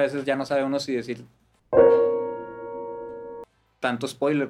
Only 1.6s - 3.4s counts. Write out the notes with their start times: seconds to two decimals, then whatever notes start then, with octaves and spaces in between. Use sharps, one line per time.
1.73 C5
1.77 A#4 C#5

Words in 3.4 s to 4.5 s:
tanto spoiler,